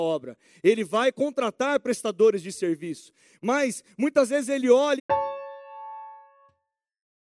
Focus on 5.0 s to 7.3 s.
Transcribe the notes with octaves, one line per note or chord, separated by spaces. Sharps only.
C#5 A5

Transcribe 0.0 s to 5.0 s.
obra. Ele vai contratar prestadores de serviço. Mas muitas vezes ele olha